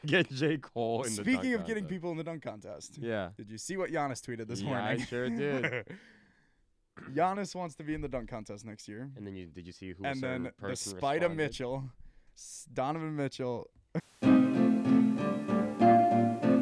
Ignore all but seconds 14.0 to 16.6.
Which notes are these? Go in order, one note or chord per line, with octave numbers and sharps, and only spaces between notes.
D2 C3 G3 C4 D#4
C3 F3 A3
C3 F3 A3
D2 D3 G3
D2 D3 G3
A#2 G3 D4 F4
A#2 G3 D4 F4
C3 F3 A3 D4